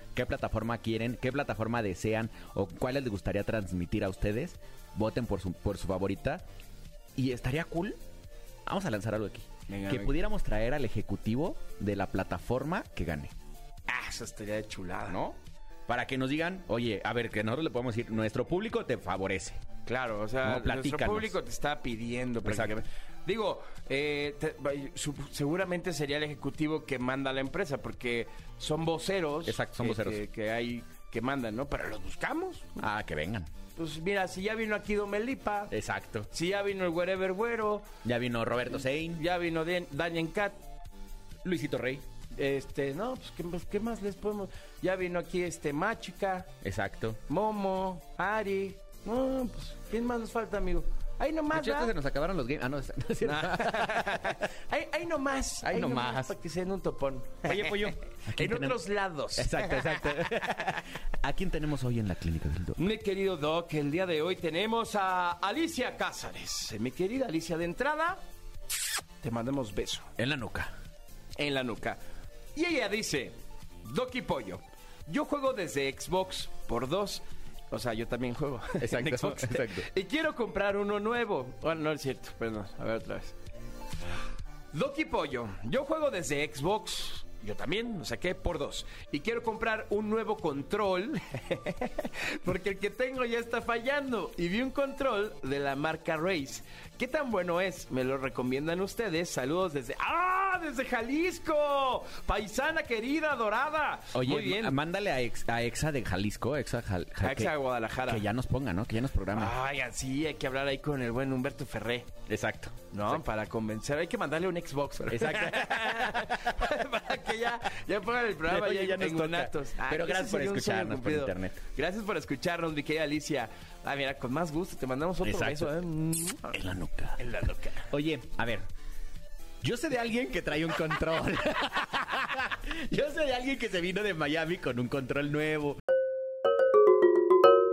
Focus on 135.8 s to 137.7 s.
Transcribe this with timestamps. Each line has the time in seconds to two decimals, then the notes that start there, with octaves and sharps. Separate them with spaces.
135.89 C5
136.45 A#4 C#5
136.59 C5
136.74 G#4
136.87 F#4
137.02 F4
137.16 F4
137.30 F#4
137.44 A#4 C#5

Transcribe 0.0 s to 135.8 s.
¿Qué plataforma quieren? ¿Qué plataforma desean o cuáles les gustaría transmitir a ustedes? Voten por su por su favorita y estaría cool. Vamos a lanzar algo aquí. Venga, que venga. pudiéramos traer al ejecutivo de la plataforma que gane. Ah, eso estaría de chulada. ¿no? Para que nos digan, oye, a ver, que nosotros le podemos decir, nuestro público te favorece. Claro, o sea, No, nuestro público te está pidiendo Exacto. Digo, eh, te- su- seguramente sería el ejecutivo que manda a la empresa, porque son voceros. Exacto, son voceros. Que, que hay que mandan, ¿no? Pero los buscamos. Ah, que vengan. Pues mira, si ya vino aquí Domelipa, Exacto. si ya vino el Wherever Güero, Ya vino Roberto Sein, ya vino Dan- Daniel Cat, Luisito Rey. este, no, pues ¿qué, pues, ¿qué más les podemos? Ya vino aquí este Machica, Exacto. Momo, Ari, No, pues, ¿quién más nos falta, amigo? Ahí nomás, Muchachos, ¿verdad? se nos acabaron los games. Ah, no, no es cierto. ahí, ahí nomás. Ahí nomás. Para que se den un topón. Oye, pollo. En tenemos- otros lados. Exacto, exacto. ¿A quién tenemos hoy en la clínica del doctor? Mi querido Doc, el día de hoy tenemos a Alicia Cázares. Mi querida Alicia, de entrada, te mandamos beso En la nuca. en la nuca. Y ella dice, Doc y Pollo, yo juego desde Xbox por dos. O sea, yo también juego. en Exacto, Xbox. exacto. Y quiero comprar uno nuevo. Bueno, no es cierto, perdón. A ver otra vez. Doc y Pollo, yo juego desde Xbox. Yo también, lo saqué por dos. Y quiero comprar un nuevo control. porque el que tengo ya está fallando. Y vi un control de la marca Race. ¿Qué tan bueno es? Me lo recomiendan ustedes. Saludos desde. ¡Ah! Desde Jalisco. Paisana querida, dorada. Oye, Muy bien. mándale a, Ex- a Exa de Jalisco, Exa, Jal- A Exa que- de Guadalajara. Que ya nos ponga, ¿no? Que ya nos programa. Ay, así hay que hablar ahí con el buen Humberto Ferré. Exacto. ¿No? Para convencer. Hay que mandarle un Xbox. Exacto. Para que ya, ya pongan el programa ya, ya en nos toca. Guanatos. Pero gracias por escucharnos por internet. Gracias por escucharnos, mi querida Alicia. Ah, mira, con más gusto te mandamos otro Exacto. beso. ¿eh? En la nuca. En la loca. Oye, a ver. Yo sé de alguien que trae un control. Yo sé de alguien que se vino de Miami con un control nuevo.